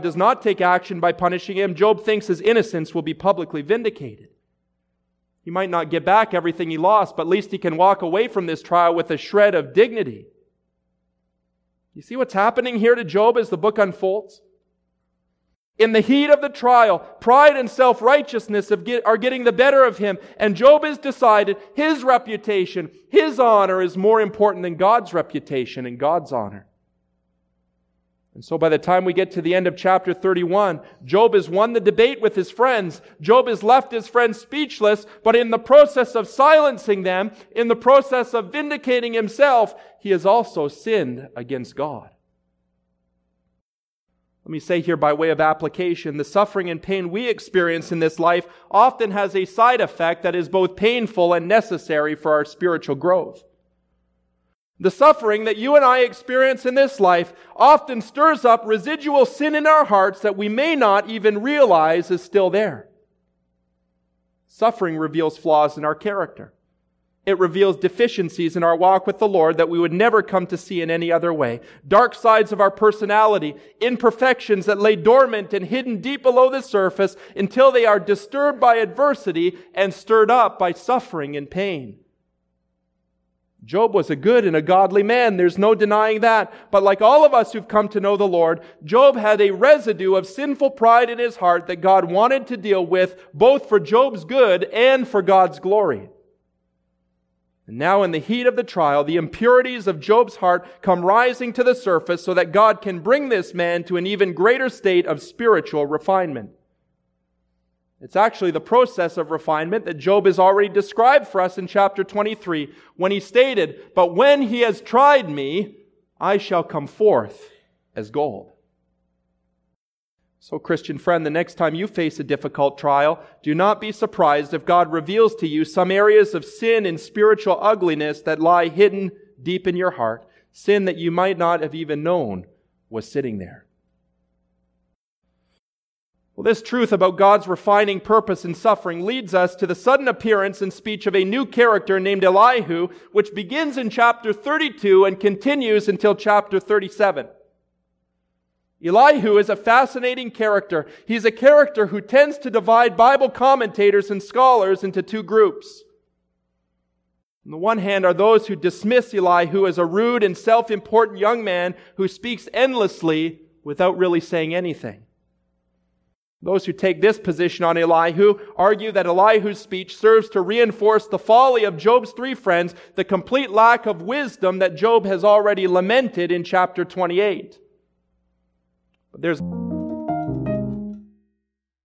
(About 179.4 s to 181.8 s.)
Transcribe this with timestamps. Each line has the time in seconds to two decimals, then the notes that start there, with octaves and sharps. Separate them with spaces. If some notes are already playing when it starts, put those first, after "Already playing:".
Already playing: F2
179.52 A#3
179.71 D#4
179.90 D#4
180.08 D#3 F5
180.27 C2
180.46 G#3 D#5